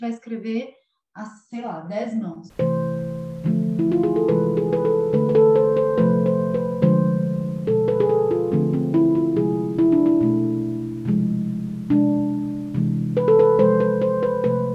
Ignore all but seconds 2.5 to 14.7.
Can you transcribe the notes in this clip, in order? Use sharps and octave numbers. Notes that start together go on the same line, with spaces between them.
C3 E3 A3 C5
D3 F3 A3
E4
F4
G#4
A4
C3 E3 G#3 B4
G#4
B4
A4
D3 A3 B4
B4
A4
C5
C5
C3 F3 A3 B4
C5
B4
D3 F3 G#3 C5
B2 G#3 A4
B4
G#4
A4
F4
D3 F3 A3 C4
C4
E4
F4
C3 F3 G#3 G#4
E4
D4
E4
B2 A3
C3 F3 G#3
C3 G#3 D4
C3 E3 G#3
B4
A4
B4
C3 F3 G#3 C5
B4
C5
B4
C3 F3 A3 B4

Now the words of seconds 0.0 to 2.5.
vai escrever a, sei lá, dez mãos,